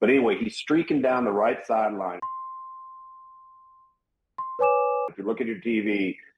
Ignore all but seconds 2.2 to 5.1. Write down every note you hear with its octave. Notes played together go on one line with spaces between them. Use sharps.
C6
C6
B4 C#5 G#5 D6 E7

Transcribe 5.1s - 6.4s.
If you look at your TV,